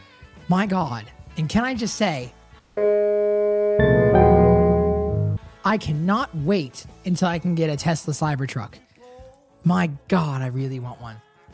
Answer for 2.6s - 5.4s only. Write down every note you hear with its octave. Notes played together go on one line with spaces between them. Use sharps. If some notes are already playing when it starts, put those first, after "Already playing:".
G#3
C2 A#2 F3 A3 B3 A6
D#2 F#3 G5
G#2 D#3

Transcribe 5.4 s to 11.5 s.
I cannot wait until I can get a Tesla Cybertruck. My God, I really want one.